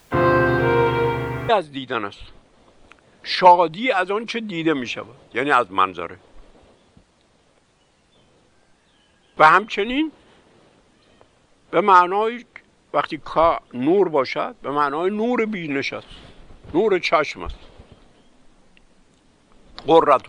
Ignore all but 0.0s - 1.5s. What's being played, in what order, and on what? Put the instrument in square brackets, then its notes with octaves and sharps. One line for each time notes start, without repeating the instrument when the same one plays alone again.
[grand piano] E1 D2 C3 F3 [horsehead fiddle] C5
[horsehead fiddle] A#4